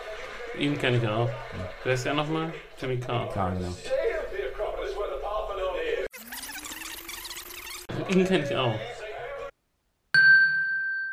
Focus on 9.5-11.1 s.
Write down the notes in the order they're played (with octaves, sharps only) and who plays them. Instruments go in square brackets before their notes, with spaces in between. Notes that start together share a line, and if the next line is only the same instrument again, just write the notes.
[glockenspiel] G6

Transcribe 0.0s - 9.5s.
Ihn kenne ich auch. Wer ist der nochmal? Jimmy Carr. Klar, genau. Ihn kenne ich auch.